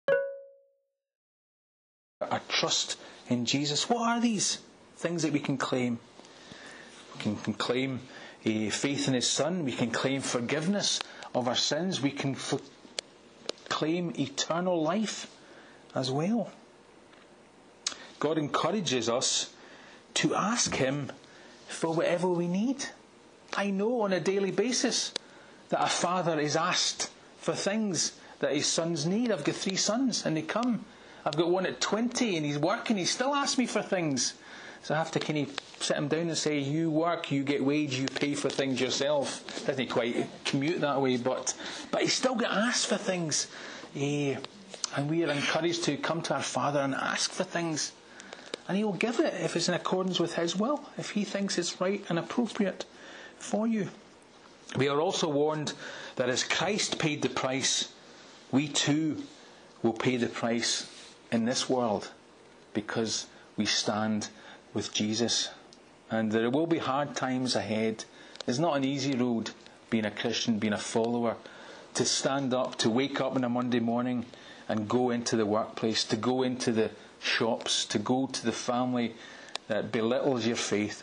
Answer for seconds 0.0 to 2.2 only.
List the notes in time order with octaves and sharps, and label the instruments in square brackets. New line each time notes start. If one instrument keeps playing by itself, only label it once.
[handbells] B4 C#5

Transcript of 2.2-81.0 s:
our trust in Jesus. What are these? things that we can claim. We can, can claim a faith in His Son. We can claim forgiveness of our sins. We can for, claim eternal life as well. God encourages us to ask Him for whatever we need. I know on a daily basis that a father is asked for things that his sons need. I've got three sons and they come. I've got one at 20 and he's working. He still asks me for things. So I have to kind of sit him down and say, you work, you get wage, you pay for things yourself. Doesn't quite commute that way, but, but he's still got asked for things. Eh, and we are encouraged to come to our Father and ask for things. And he will give it if it's in accordance with his will, if he thinks it's right and appropriate for you. We are also warned that as Christ paid the price, we too will pay the price in this world because we stand with Jesus. And there will be hard times ahead. It's not an easy road being a Christian, being a follower, to stand up, to wake up on a Monday morning and go into the workplace, to go into the shops, to go to the family that belittles your faith.